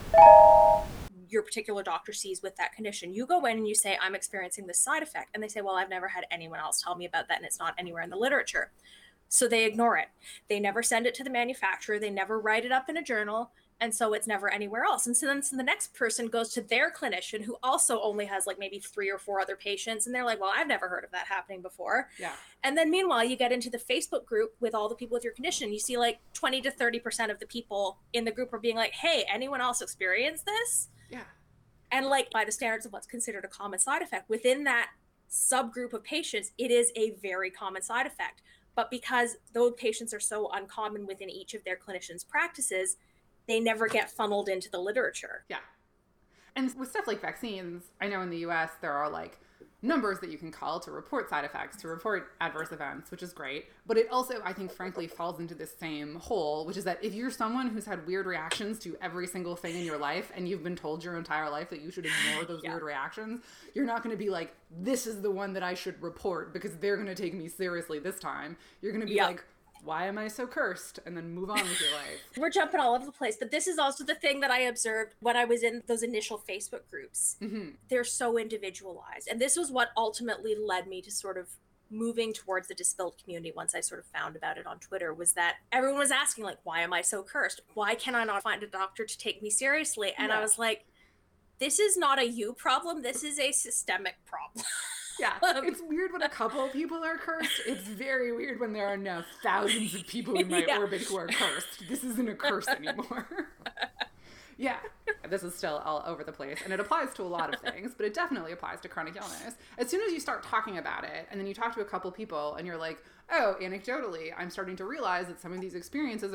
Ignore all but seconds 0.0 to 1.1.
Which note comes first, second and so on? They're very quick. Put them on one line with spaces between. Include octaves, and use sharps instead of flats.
E5 G#5 A#5 D#5